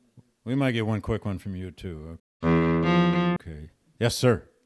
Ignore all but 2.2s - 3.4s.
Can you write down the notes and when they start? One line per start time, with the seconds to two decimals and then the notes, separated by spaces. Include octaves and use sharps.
2.43 E2
2.84 F3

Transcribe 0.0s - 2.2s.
we might get one quick one from you too.